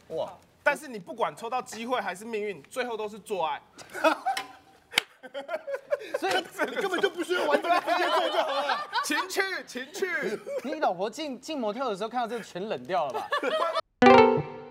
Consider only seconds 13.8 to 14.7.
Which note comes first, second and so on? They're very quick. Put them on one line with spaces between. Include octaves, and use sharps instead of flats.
B3 G4 C5 A#4 A4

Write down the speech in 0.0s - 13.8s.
哇！但是你不管抽到机会还是命运，最后都是做爱。所以你根本就不需要玩这个直接做就好了。情趣，情趣。你老婆进进模特的时候看到这个全冷掉了吧？